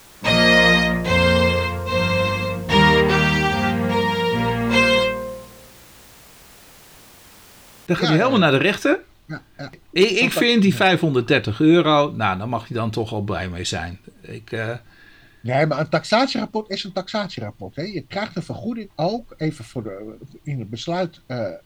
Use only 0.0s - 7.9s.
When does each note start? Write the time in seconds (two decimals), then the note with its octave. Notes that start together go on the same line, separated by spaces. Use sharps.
0.25 A#1 A#2 F3 A#3 D#5
1.07 F2 F3 A#3 C5
1.87 G1 G2 F3 A#3 C5
2.68 D#2 D#3 G3 A#3 A#4
3.09 G4
3.49 G2 F3 A#3
3.90 A#4
4.30 A#1 A#2 G3 A#3
4.72 C5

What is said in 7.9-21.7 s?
Dan gaat hij helemaal naar de rechter. Ja, ja. Ik, ik vind die 530 euro, nou, daar mag je dan toch al blij mee zijn. Ik, uh, Nee, maar een taxatierapport is een taxatierapport. Hè. Je krijgt een vergoeding ook, even voor de, in het besluit, uh,